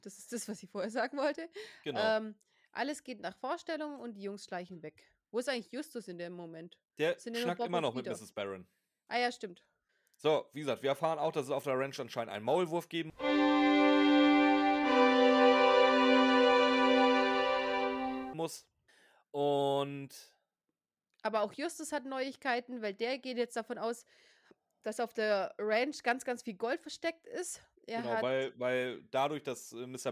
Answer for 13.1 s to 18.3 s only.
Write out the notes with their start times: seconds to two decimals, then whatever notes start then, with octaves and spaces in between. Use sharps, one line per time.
13.20 D4 G4 C5
14.84 C4 G4 B4 D5
16.49 C4 G4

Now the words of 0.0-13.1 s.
Das ist das, was ich vorher sagen wollte. Genau. Ähm, alles geht nach Vorstellung und die Jungs schleichen weg. Wo ist eigentlich Justus in dem Moment? Der schnackt immer noch mit. Mrs. Baron. Ah ja, stimmt. So, wie gesagt, wir erfahren auch, dass es auf der Ranch anscheinend einen Maulwurf geben